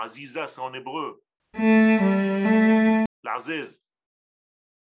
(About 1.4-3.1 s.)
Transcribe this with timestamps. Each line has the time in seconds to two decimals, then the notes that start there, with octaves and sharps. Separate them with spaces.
1.57 A3
2.02 G3
2.45 A3